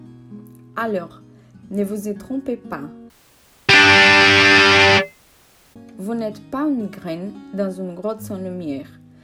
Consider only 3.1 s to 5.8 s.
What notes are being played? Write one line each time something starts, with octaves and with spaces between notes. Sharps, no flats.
G3 D4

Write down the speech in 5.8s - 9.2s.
vous n'êtes pas une graine dans une grotte sans lumière.